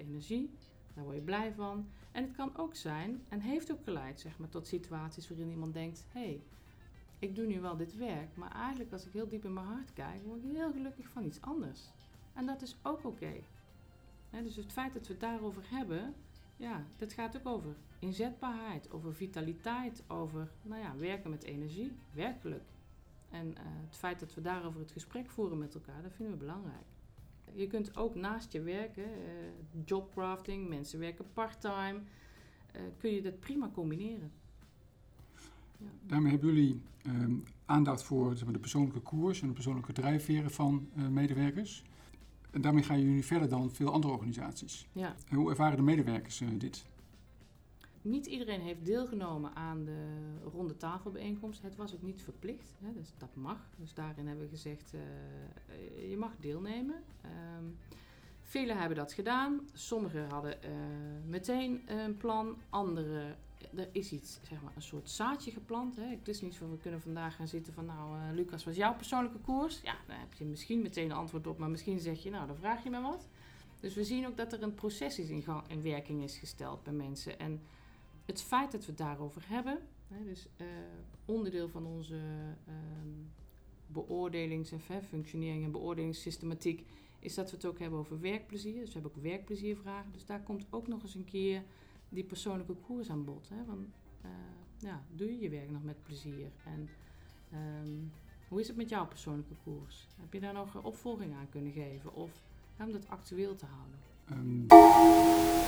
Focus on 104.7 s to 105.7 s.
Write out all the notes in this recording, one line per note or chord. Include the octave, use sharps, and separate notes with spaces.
E4 G#4 F5 G#5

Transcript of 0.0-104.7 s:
energie, daar word je blij van. En het kan ook zijn, en heeft ook geleid zeg maar, tot situaties waarin iemand denkt: hé, hey, ik doe nu wel dit werk, maar eigenlijk als ik heel diep in mijn hart kijk, word ik heel gelukkig van iets anders. En dat is ook oké. Dus het feit dat we het daarover hebben, ja, dat gaat ook over inzetbaarheid, over vitaliteit, over nou ja, werken met energie, werkgeluk. En uh, het feit dat we daarover het gesprek voeren met elkaar, dat vinden we belangrijk. Je kunt ook naast je werken, uh, jobcrafting, mensen werken parttime, uh, kun je dat prima combineren. Ja. Daarmee hebben jullie ehm, aandacht voor zeg maar, de persoonlijke koers en de persoonlijke drijfveren van medewerkers. En daarmee gaan jullie verder dan veel andere organisaties. Ja. hoe ervaren de medewerkers dit? Niet iedereen heeft deelgenomen aan de ronde tafelbijeenkomst. Het was ook niet verplicht, hè, dus dat mag. Dus daarin hebben we gezegd, uh, je mag deelnemen. Um, velen hebben dat gedaan. Sommigen hadden uh, meteen een plan. Anderen, er is iets, zeg maar, een soort zaadje geplant. Hè. Het is niet van, we kunnen vandaag gaan zitten van, nou Lucas, wat is jouw persoonlijke koers? Ja, daar heb je misschien meteen een antwoord op. Maar misschien zeg je, nou, dan vraag je me wat. Dus we zien ook dat er een proces is in, gang, in werking is gesteld bij mensen. En het feit dat we het daarover hebben, hè, dus uh, onderdeel van onze uh, beoordelings- en functionering en beoordelingssystematiek, is dat we het ook hebben over werkplezier. Dus we hebben ook werkpleziervragen. Dus daar komt ook nog eens een keer die persoonlijke koers aan bod. Hè, van, uh, ja, doe je je werk nog met plezier? En um, hoe is het met jouw persoonlijke koers? Heb je daar nog opvolging aan kunnen geven? Of om dat actueel te houden? Um,